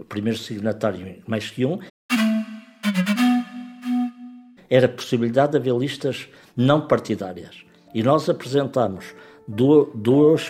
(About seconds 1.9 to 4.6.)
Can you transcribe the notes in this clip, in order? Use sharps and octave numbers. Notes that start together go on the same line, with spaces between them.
B3
A3
G#3
F#3
G#3
B3
B3